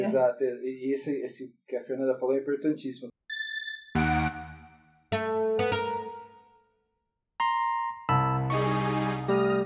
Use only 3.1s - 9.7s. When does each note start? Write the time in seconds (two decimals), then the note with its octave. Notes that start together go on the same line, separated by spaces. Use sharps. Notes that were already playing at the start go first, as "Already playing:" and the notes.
3.30 A6
3.95 D#2 F#5 D7
5.12 A3
5.59 B3
5.72 A#4
7.40 A#5 C6
8.09 C2 A5 B5 E6
8.50 G3 D#4 G#4 C#6
9.28 G3 A3 G4 D#6 F6 A#6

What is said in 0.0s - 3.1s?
Exato, e esse, esse que a Fernanda falou é importantíssimo.